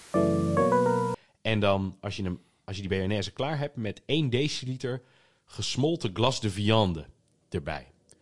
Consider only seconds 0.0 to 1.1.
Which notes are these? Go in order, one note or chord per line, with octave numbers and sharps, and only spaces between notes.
F#2 C#3 E3 A3 D5
B2 F#3 A#3 C#5
B4
A#4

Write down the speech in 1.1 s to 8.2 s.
En dan, als je, hem, als je die Béarnaise klaar hebt, met 1 deciliter gesmolten glace de viande erbij.